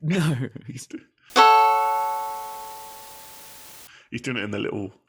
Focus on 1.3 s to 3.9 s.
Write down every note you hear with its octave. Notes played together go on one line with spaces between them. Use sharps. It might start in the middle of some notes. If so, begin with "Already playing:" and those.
A4 C#5 F#5